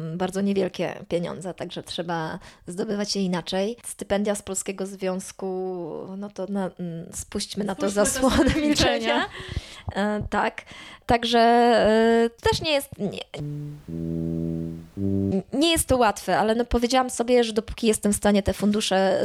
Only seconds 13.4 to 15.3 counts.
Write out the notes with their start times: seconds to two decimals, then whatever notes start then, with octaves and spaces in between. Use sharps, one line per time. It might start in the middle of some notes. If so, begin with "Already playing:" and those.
Already playing: D3
13.88 E2
14.97 G2